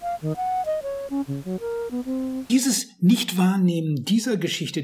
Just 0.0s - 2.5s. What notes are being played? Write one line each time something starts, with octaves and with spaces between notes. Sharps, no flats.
F5
D#3
F#5
D#5
C#5
C#4
C#3
F#3
A#4
B3
C4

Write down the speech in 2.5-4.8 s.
dieses Nichtwahrnehmen dieser Geschichte